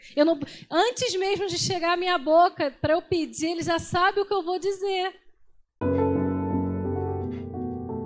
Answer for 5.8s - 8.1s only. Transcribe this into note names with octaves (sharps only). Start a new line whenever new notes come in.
F#1 F#2 C#3 B4
A4
F#1 F#2 C#3
F#1 F#2 C#3
F#1 F#2 C#3 G4
F#4
G4
E2 B2 A3
E2 B2 A3 F#4
B2 A3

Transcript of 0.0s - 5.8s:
Eu não, antes mesmo de chegar à minha boca para eu pedir, Ele já sabe o que eu vou dizer.